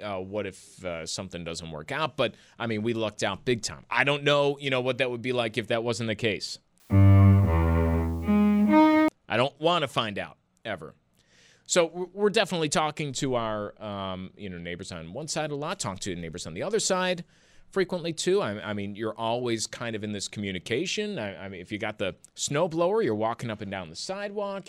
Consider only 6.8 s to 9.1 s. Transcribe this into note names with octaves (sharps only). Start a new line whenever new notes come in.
G2
E2
G#3
D#4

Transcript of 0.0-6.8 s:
Uh, what if uh, something doesn't work out? But I mean, we lucked out big time. I don't know, you know, what that would be like if that wasn't the case.